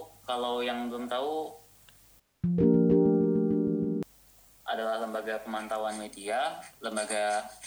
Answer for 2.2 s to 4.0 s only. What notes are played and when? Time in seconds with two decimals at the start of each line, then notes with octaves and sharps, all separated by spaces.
2.44 F3
2.58 A#3 D4 G4 A#4
2.74 F3
2.90 A#3 D4 G4 A#4
3.05 A3
3.21 D4 F#4
3.35 A3
3.51 D4 F#4
3.67 E3
3.82 G3 B3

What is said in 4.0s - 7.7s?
adalah lembaga pemantauan media, lembaga